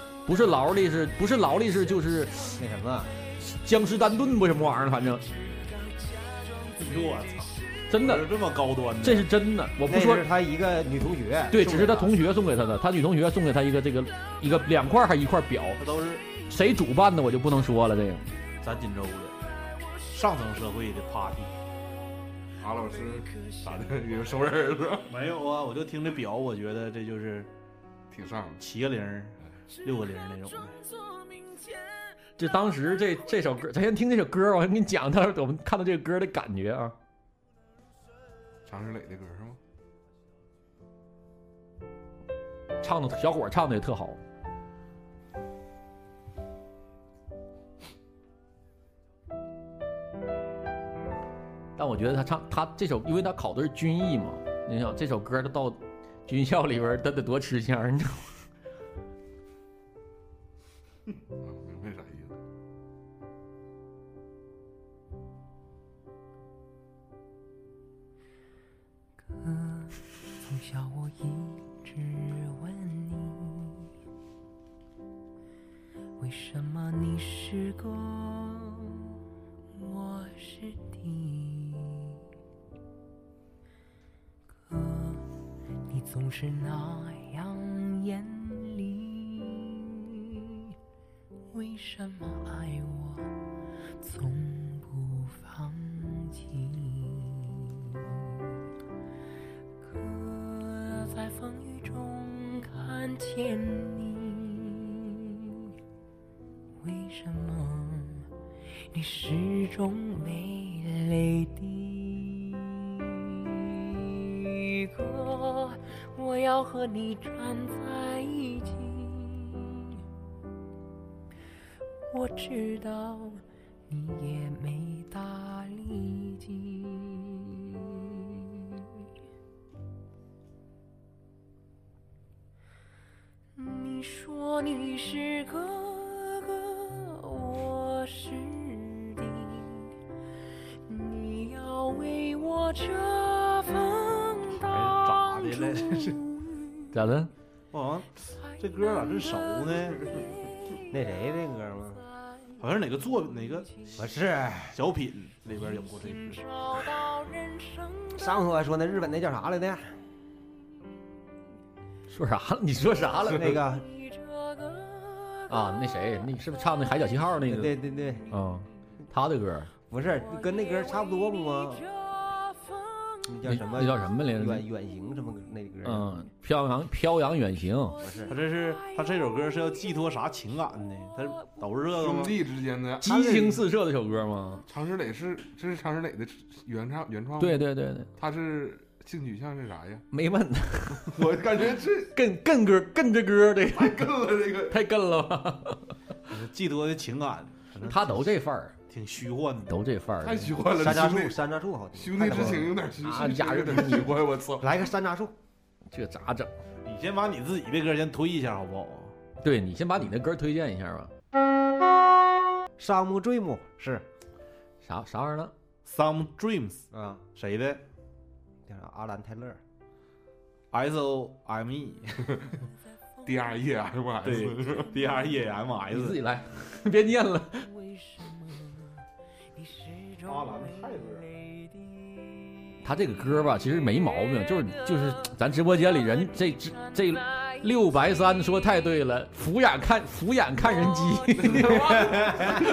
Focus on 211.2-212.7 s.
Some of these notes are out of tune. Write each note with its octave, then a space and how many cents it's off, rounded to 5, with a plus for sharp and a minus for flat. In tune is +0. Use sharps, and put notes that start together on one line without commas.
C#4 -30
F#4 -15